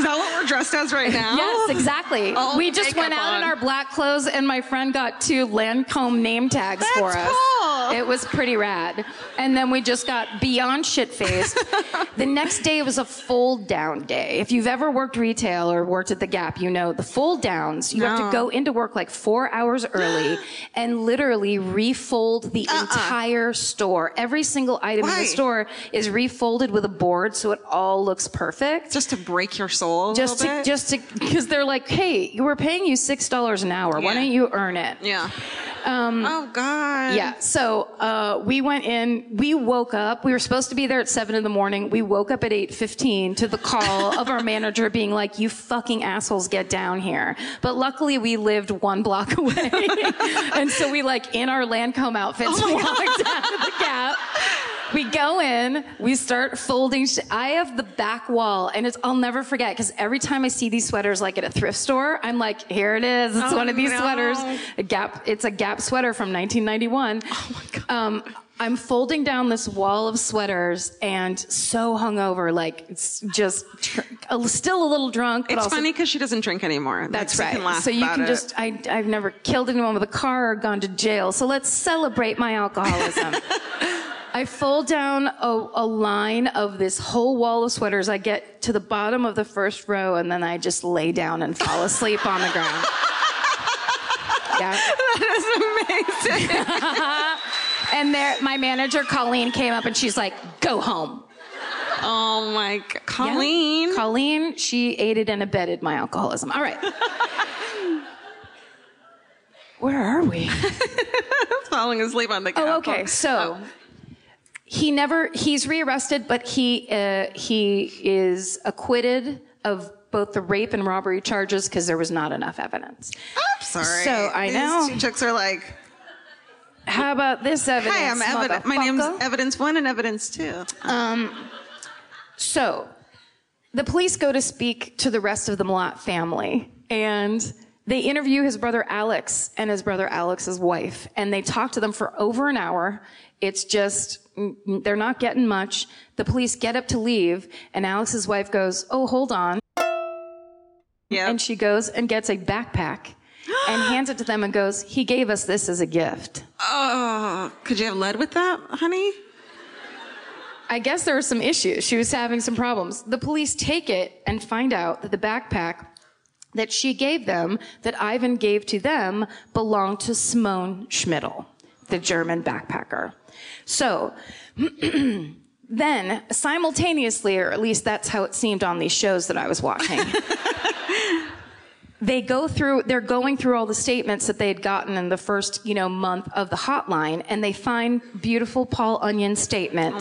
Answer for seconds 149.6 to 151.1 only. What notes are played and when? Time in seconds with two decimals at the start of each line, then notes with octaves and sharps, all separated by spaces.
149.77 F4 E5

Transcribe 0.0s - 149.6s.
Is that what we're dressed as right now? Yes, exactly. All we just went out in our black clothes, and my friend got two Lancome name tags for us. cool. It was pretty rad. And then we just got beyond shit faced. the next day was a fold down day. If you've ever worked retail or worked at the Gap, you know the fold downs. You have to go into work like four hours early and literally refold the uh-uh. entire store. Every single item in Uh-uh. The store is refolded with a board so it all looks perfect Just to break your soul a just little to, bit? just to, because they're like, hey, we're paying you six dollars an hour. Why don't you earn it? yeah. oh God. Yeah. So uh, we went in. We woke up. We were supposed to be there at seven in the morning. We woke up at eight fifteen to the call of our manager being like, "You fucking assholes, get down here." But luckily, we lived one block away, and so we like in our Lancome outfits Oh walked down to the Gap. We go in, we start folding. Sh- I have the back wall, and it's I'll never forget because every time I see these sweaters like at a thrift store, I'm like, here it is. It's Oh, one of these no. sweaters. A Gap. It's a Gap sweater from 1991. Oh my god. Um, I'm folding down this wall of sweaters and so hungover, like it's just tr- still a little drunk. But It's also, funny because she doesn't drink anymore. That's Like, right. You can laugh so you can it. just, I, I've never killed anyone with a car or gone to jail. So let's celebrate my alcoholism. I fold down a, a line of this whole wall of sweaters. I get to the bottom of the first row and then I just lay down and fall asleep on the ground. Yeah. That is amazing. and there, my manager Colleen came up and she's like, "Go home." Oh my God. Yeah. Colleen. Colleen, she aided and abetted my alcoholism. All right. Where are we? falling asleep on the oh, couch. Oh, okay. So oh. He never he's rearrested, but he uh, he is acquitted of both the rape and robbery charges because there was not enough evidence. I'm sorry. So, I These know. two chicks are like, How about this evidence? "Hi, I'm evidence. My name's motherfucker?" Evidence One and Evidence Two. So, the police go to speak to the rest of the Milat family, and they interview his brother Alex and his brother Alex's wife, and they talk to them for over an hour. It's just, they're not getting much. The police get up to leave, and Alex's wife goes, Oh, hold on.